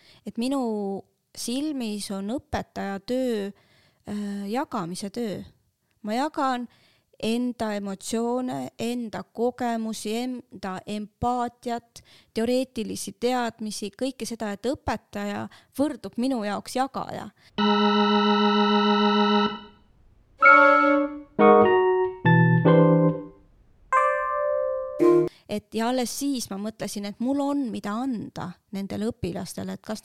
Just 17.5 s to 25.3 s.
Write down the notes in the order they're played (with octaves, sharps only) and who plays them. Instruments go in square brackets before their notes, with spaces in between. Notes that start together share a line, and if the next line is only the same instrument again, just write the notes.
[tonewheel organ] G#3 A#5 B5 E6 F#6
[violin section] D4 C#5 [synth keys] E6 F6 C#7
[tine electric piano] G#3 D#4 A#4 F#5 C#6 D#6
F#4 A#5
B2 E3 A5 A6
E3 D4 G4 B4 C5 C6
[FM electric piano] C5 D5
[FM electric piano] D#3 [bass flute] F4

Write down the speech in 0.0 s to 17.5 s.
et minu silmis on õpetaja töö äh, jagamise töö. ma jagan enda emotsioone, enda kogemusi, enda empaatiat, teoreetilisi teadmisi, kõike seda, et õpetaja võrdub minu jaoks jagaja.